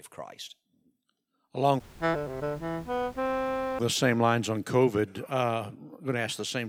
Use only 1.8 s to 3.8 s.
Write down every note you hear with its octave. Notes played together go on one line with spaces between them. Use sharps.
E3
D3
C3
D3
E3
B3
C4